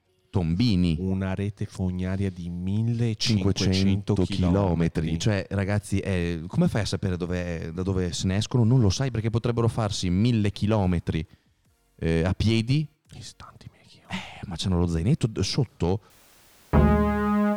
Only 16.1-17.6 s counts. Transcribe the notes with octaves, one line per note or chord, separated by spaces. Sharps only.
A1 D2 G#3